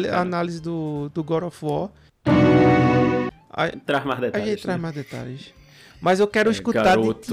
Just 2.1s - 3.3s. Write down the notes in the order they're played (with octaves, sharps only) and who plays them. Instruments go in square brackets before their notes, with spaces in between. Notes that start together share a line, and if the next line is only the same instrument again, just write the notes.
[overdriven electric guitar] B1 [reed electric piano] F2 D4 D#4 [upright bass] C3 G3 [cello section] B3 F#4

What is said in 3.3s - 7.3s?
a, Traz mais a detalhes. gente traz né? mais detalhes. Mas eu quero É, escutar garoto.